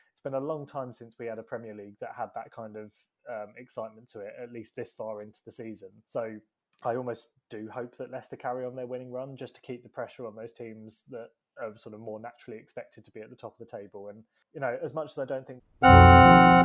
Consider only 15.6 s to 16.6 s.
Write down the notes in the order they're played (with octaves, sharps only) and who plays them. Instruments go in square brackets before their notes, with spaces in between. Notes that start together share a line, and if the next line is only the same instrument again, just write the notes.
[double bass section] B1 F2 F#3 [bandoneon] C4 F#5 F6
[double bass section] D#2 F3